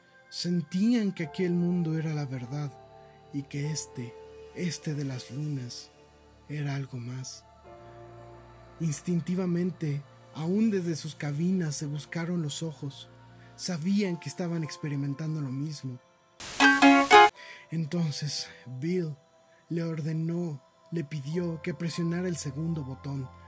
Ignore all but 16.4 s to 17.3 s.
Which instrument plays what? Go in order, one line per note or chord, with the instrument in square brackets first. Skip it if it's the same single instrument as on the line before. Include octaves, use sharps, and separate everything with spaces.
[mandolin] C#4 B5 G6
C#4 F4 C#5
F4 G#4 F#5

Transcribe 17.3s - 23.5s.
Entonces Bill le ordenó le pidió que presionara el segundo botón,